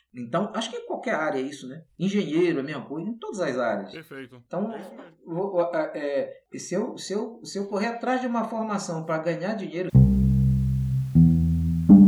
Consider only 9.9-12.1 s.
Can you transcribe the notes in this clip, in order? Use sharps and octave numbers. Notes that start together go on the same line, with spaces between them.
C2
E2
G3 G#3 D4